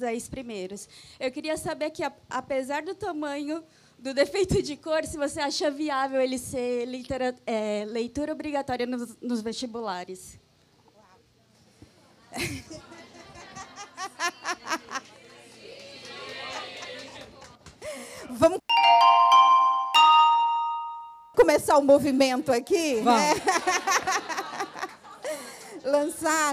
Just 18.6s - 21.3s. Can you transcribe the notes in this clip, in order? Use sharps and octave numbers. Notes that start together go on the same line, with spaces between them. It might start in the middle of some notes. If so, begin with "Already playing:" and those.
A#5
G5
F5 A#5
G5 C6
G5 C6
A#5 D#6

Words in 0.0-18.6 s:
10 primeiros. Eu queria saber que, apesar do tamanho do defeito de cor, se você acha viável ele ser litera, é, leitura obrigatória nos, nos vestibulares. Vamos